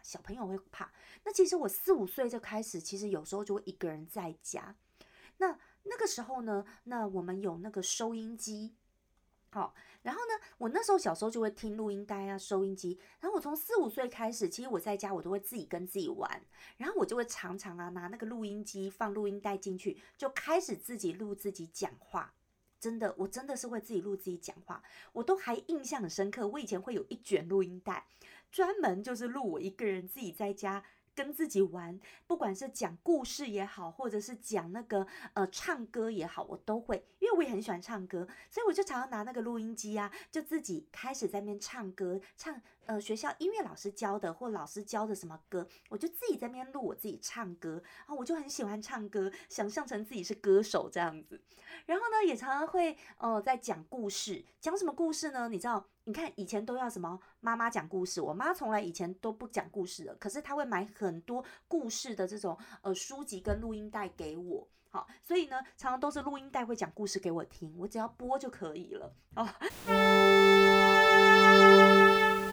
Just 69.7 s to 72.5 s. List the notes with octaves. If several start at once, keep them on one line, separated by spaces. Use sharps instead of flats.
G3 A4